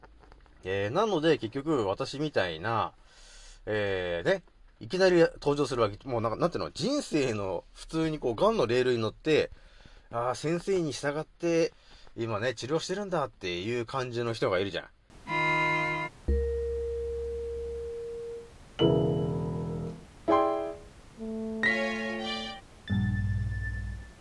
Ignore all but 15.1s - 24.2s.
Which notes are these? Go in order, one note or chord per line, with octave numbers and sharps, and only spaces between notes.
D#3 F4 B5
C#2 A#4
E1 C#3 E4 A#4 B4 F#7
E4 G#4 D5 G5 C6
A3
F4 C#5 G#5 A#6 B6
D5 G5
A#1 G2 A6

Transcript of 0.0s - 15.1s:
えー、なので結局私みたいな、えー、ね、いきなり登場するわけ、もうなんか、なんていうの、人生の普通にこう、癌のレールに乗って、ああ、先生に従って、今ね、治療してるんだっていう感じの人がいるじゃん。